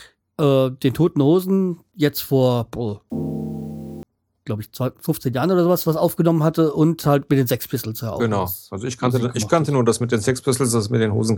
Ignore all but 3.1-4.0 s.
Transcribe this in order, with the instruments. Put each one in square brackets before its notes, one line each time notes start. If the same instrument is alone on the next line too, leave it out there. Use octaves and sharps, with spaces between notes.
[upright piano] F2 D#3 A3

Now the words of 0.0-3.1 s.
äh, den Toten Hosen jetzt vor